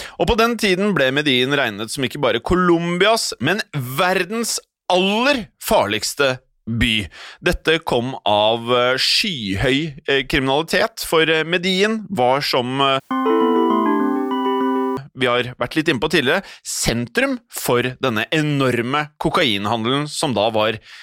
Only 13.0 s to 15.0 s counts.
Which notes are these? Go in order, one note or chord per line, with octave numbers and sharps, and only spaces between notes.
C4 C6
E4 A4 B5
B3 B5
E4 G4 B5
A3 C6
D4 G4
C4
G4
C4 B5
G4 B5
C4 B5
G4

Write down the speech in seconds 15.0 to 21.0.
vi har vært litt inne på tidligere, sentrum for denne enorme kokainhandelen som da var